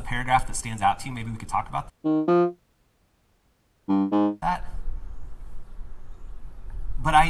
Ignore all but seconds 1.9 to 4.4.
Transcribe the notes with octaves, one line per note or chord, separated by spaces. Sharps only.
D#3
F3
G2
G#2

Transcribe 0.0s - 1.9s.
paragraph that stands out to you, maybe we could talk about